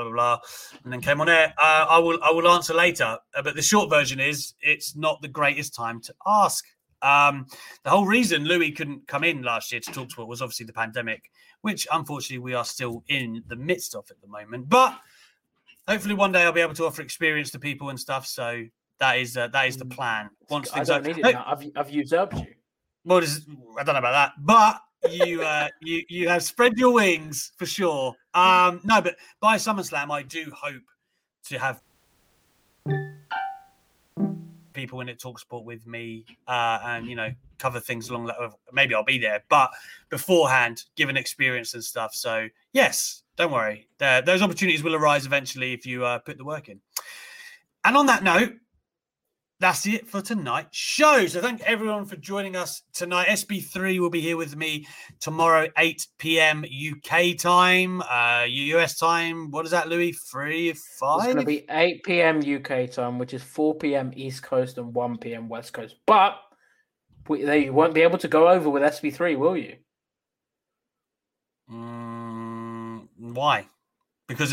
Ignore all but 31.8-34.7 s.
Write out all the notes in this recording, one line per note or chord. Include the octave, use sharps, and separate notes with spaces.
D3 G4 A6
F#5 G5 A5 F6 F#6
E3 G3